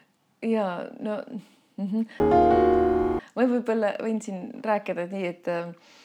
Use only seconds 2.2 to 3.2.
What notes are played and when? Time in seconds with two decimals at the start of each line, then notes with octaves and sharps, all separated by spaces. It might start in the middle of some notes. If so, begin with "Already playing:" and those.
Already playing: D#2 D#3 A#3 C#4 G#4
2.31 F4
2.51 F#4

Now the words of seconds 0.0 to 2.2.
ja no mm -hmm.